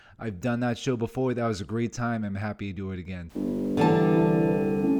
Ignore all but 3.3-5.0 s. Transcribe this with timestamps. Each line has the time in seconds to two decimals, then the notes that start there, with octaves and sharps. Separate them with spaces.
3.35 G1
3.77 D3 E3 G3 A5
4.13 C2
4.83 A2 C#4